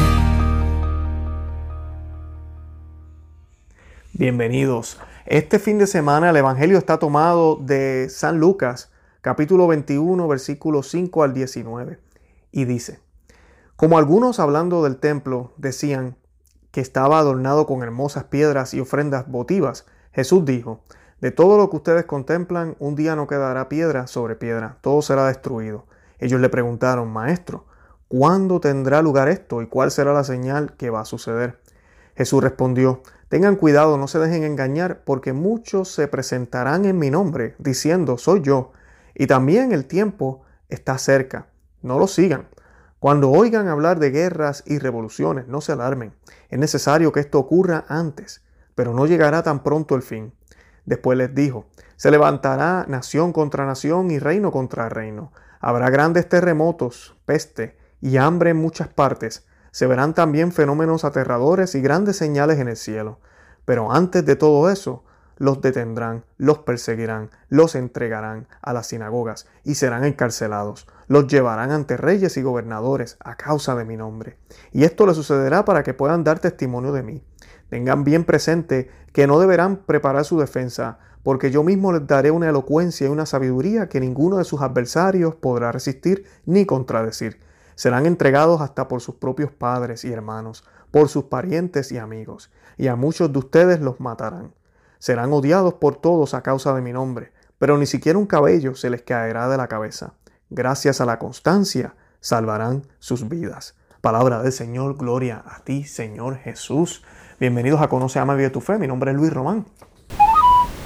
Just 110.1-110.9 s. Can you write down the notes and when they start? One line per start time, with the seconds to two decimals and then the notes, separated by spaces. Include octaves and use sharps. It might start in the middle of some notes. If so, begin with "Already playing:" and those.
110.19 G#5
110.27 A5
110.34 D#6
110.42 B5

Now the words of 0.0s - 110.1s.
Bienvenidos. Este fin de semana el Evangelio está tomado de San Lucas, capítulo 21, versículos 5 al 19, y dice, como algunos hablando del templo decían que estaba adornado con hermosas piedras y ofrendas votivas, Jesús dijo, de todo lo que ustedes contemplan, un día no quedará piedra sobre piedra, todo será destruido. Ellos le preguntaron, Maestro, ¿cuándo tendrá lugar esto y cuál será la señal que va a suceder? Jesús respondió, Tengan cuidado, no se dejen engañar, porque muchos se presentarán en mi nombre, diciendo, soy yo, y también el tiempo está cerca. No lo sigan. Cuando oigan hablar de guerras y revoluciones, no se alarmen. Es necesario que esto ocurra antes pero no llegará tan pronto el fin. Después les dijo, se levantará nación contra nación y reino contra reino. Habrá grandes terremotos, peste y hambre en muchas partes. Se verán también fenómenos aterradores y grandes señales en el cielo. Pero antes de todo eso, los detendrán, los perseguirán, los entregarán a las sinagogas y serán encarcelados. Los llevarán ante reyes y gobernadores a causa de mi nombre. Y esto les sucederá para que puedan dar testimonio de mí. Tengan bien presente que no deberán preparar su defensa, porque yo mismo les daré una elocuencia y una sabiduría que ninguno de sus adversarios podrá resistir ni contradecir. Serán entregados hasta por sus propios padres y hermanos, por sus parientes y amigos, y a muchos de ustedes los matarán. Serán odiados por todos a causa de mi nombre, pero ni siquiera un cabello se les caerá de la cabeza. Gracias a la constancia, salvarán sus vidas. Palabra del Señor, gloria a ti, Señor Jesús. Bienvenidos a Conoce, Ama, Vive tu Fe. Mi nombre es Luis Román.